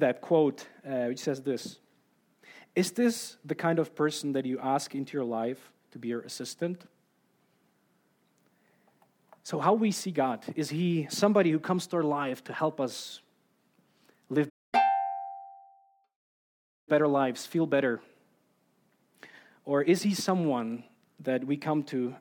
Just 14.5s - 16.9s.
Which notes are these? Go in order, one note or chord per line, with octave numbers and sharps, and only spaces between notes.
F5 G5 A5